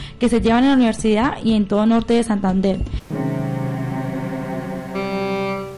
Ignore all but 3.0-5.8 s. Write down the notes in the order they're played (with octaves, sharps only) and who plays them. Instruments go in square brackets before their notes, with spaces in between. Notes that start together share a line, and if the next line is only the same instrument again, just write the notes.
[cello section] C3 F#3 [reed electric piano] D#3 G#3 C#4
[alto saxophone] G3